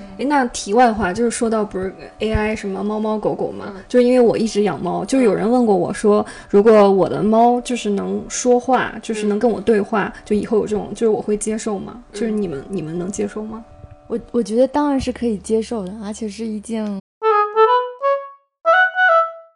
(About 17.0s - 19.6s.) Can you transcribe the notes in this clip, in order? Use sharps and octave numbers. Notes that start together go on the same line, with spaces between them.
A4
G#4
A4
B4
C#5
E5
F#5
F#5
E5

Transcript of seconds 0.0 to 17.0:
哎，那题外话就是说到不是 AI 什么猫猫狗狗嘛，就是因为我一直养猫，就有人问过我说，如果我的猫就是能说话，就是能跟我对话，就以后有这种，就是我会接受吗？就是你们你们能接受吗？我我觉得当然是可以接受的，而且是一件